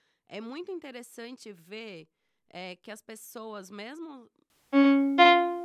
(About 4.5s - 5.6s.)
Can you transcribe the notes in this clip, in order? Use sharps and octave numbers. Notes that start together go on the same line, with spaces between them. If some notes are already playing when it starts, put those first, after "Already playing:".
C#4
F4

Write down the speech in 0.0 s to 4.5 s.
é muito interessante ver é, que as pessoas, mesmo